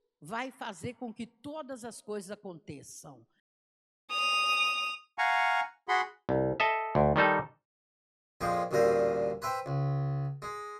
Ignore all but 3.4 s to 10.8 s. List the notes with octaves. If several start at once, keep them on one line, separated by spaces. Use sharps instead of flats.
D#6 F7
F5 F#5 G#5 A#5 C#6
F#4 G#4 F#5 B5 C6
C2
A4 D#5 E5
D2
D#3 G3 D#4 A4
A#1 F2 F3 G#3 G5
A1 D2 G2 A#2 A#4 C5
B4 C5 E5 G5
C#2
G#3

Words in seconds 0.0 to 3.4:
vai fazer com que todas as coisas aconteçam.